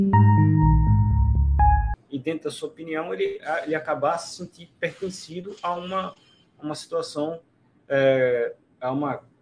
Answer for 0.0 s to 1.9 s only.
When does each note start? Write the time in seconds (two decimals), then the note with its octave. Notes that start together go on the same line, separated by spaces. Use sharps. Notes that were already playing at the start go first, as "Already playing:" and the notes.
Already playing: G3
0.13 G#2 A#5
0.38 D#3
0.62 A#1
0.87 G#2
1.11 C#2
1.35 C#2
1.59 G#1 G#5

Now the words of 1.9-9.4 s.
e dentro da sua opinião ele, ele acabar se sentir pertencido a uma, uma situação, é, a uma,